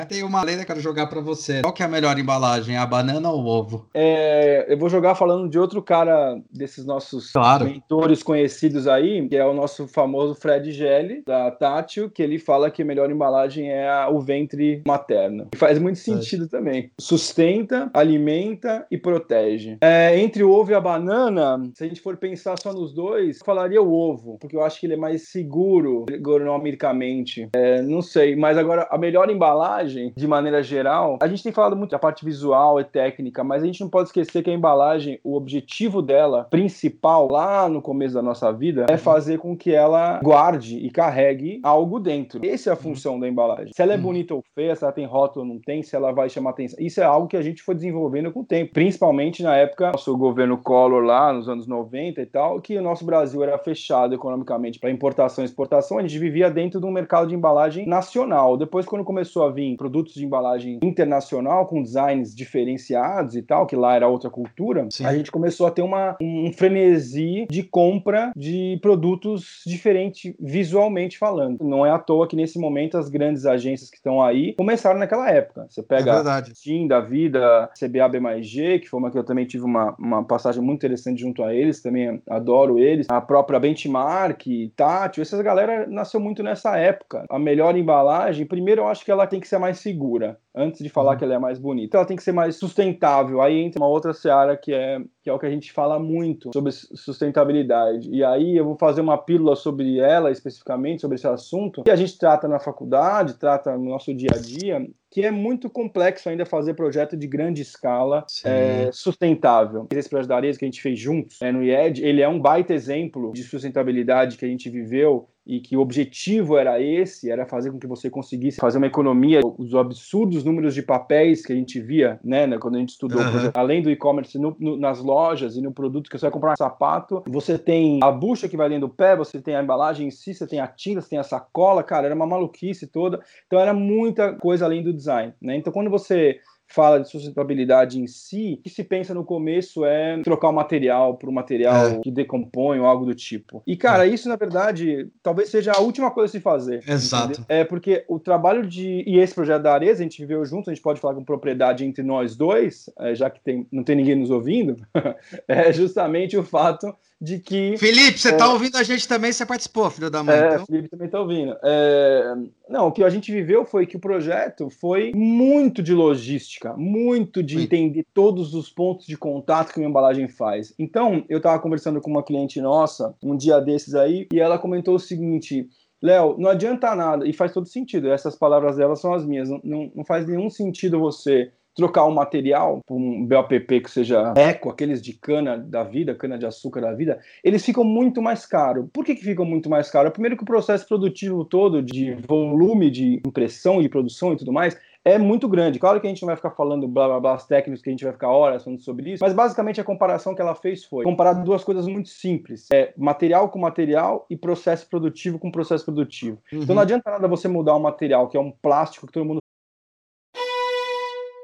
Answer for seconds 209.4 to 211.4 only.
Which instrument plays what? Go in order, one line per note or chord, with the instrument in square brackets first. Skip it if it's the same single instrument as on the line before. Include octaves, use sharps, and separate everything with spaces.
[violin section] B4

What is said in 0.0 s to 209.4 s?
Tem uma lei que eu quero jogar para você. Qual que é a melhor embalagem? A banana ou o ovo? É, eu vou jogar falando de outro cara desses nossos claro. mentores conhecidos aí, que é o nosso famoso Fred Gelli, da Tátil, que ele fala que a melhor embalagem é a, o ventre materno. E faz muito sentido é. também. Sustenta, alimenta e protege. É, entre o ovo e a banana, se a gente for pensar só nos dois, eu falaria o ovo, porque eu acho que ele é mais seguro ergonomicamente. É, não sei, mas agora a melhor embalagem, de maneira geral, a gente tem falado muito da parte visual e técnica, mas a gente não pode esquecer que a embalagem, o objetivo dela principal lá no começo da nossa vida é fazer com que ela guarde e carregue algo dentro. Essa é a função da embalagem. Se ela é bonita ou feia, se ela tem rótulo ou não tem, se ela vai chamar atenção. Isso é algo que a gente foi desenvolvendo com o tempo, principalmente na época do governo Collor lá nos anos 90 e tal, que o nosso Brasil era fechado economicamente para importação e exportação, a gente vivia dentro de um mercado de embalagem nacional. Depois, quando começou a vir produtos de embalagem internacional, com designs diferenciados e tal, que lá era outra cultura, Sim. a gente começou a ter uma, um frenesi de compra de produtos diferentes visualmente falando. Não é à toa que nesse momento as grandes agências que estão aí começaram naquela época. Você pega é a Steam da vida, CBA B mais G, que foi uma que eu também tive uma, uma passagem muito interessante junto a eles, também adoro eles. A própria Benchmark, Tátil, essas galera nasceu muito nessa época. A melhor embalagem, primeiro eu acho que ela tem que ser mais segura antes de falar uhum. que ela é mais bonita. Ela tem que ser mais sustentável. Aí entra uma outra seara que é, que é o que a gente fala muito sobre sustentabilidade. E aí eu vou fazer uma pílula sobre ela especificamente, sobre esse assunto, que a gente trata na faculdade, trata no nosso dia a dia, que é muito complexo ainda fazer projeto de grande escala é, sustentável. Esse projeto da Ares que a gente fez juntos é, no IED, ele é um baita exemplo de sustentabilidade que a gente viveu e que o objetivo era esse, era fazer com que você conseguisse fazer uma economia, os absurdos números de papéis que a gente via, né, né quando a gente estudou, uhum. exemplo, além do e-commerce nas lojas e no produto que você vai comprar um sapato, você tem a bucha que vai dentro do pé, você tem a embalagem em si, você tem a tinta, você tem a sacola, cara, era uma maluquice toda, então era muita coisa além do design, né, então quando você fala de sustentabilidade em si, o que se pensa no começo é trocar o material por um material é. que decompõe ou algo do tipo. E, cara, é. isso, na verdade, talvez seja a última coisa a se fazer. Exato. Entendeu? É porque o trabalho de. E esse projeto da Areza, a gente viveu junto, a gente pode falar com propriedade entre nós dois, é, já que tem, não tem ninguém nos ouvindo, é justamente o fato de que. Felipe, você é, tá ouvindo a gente também, você participou, filho da mãe. É, então... Felipe também tá ouvindo. É, não, o que a gente viveu foi que o projeto foi muito de logística, muito de Sim. entender todos os pontos de contato que uma embalagem faz. Então, eu tava conversando com uma cliente nossa um dia desses aí, e ela comentou o seguinte. Léo, não adianta nada, e faz todo sentido, essas palavras dela são as minhas. Não, não faz nenhum sentido você trocar um material por um BOPP que seja eco, aqueles de cana da vida, cana de açúcar da vida, eles ficam muito mais caros. Por que, que ficam muito mais caros? Primeiro que o processo produtivo todo de volume de impressão e produção e tudo mais é muito grande. Claro que a gente não vai ficar falando blá blá blá técnicos, que a gente vai ficar horas falando sobre isso, mas basicamente a comparação que ela fez foi comparar duas coisas muito simples: é material com material e processo produtivo com processo produtivo. Uhum. Então não adianta nada você mudar um material que é um plástico que todo mundo